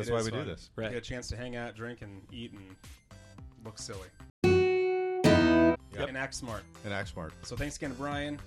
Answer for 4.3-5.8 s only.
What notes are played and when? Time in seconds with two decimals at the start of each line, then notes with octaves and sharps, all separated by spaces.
4.44 F#4
5.24 E2 B3 D#4 E4